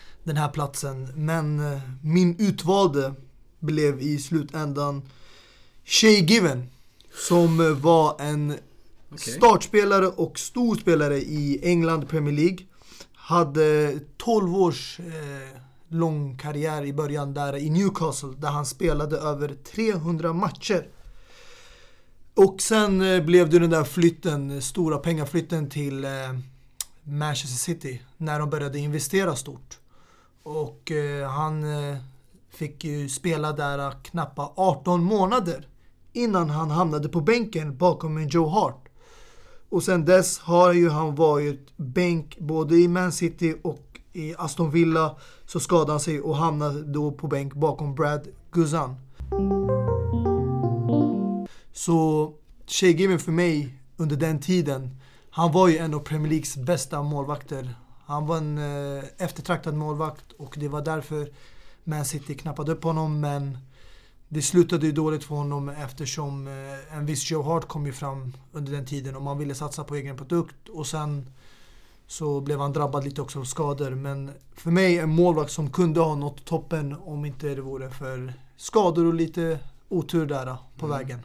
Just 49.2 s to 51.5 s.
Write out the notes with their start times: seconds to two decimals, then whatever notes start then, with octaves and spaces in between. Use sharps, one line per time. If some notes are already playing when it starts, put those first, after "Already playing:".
Already playing: C2
49.32 G4
49.39 G3
49.51 G4
49.63 A#2
49.69 C5
49.88 F2 A#4
50.13 A#3
50.25 G4
50.38 C3
50.63 A#2 F4
50.89 A#3 D4
51.01 F4
51.13 G3